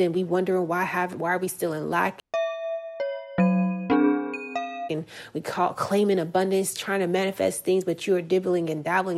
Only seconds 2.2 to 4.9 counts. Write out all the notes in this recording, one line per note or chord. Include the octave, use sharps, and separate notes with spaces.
E5
C#5
F#3 D#7
C4 D4 G#4
D#7
F5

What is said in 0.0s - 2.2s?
And we wondering why have why are we still in lack?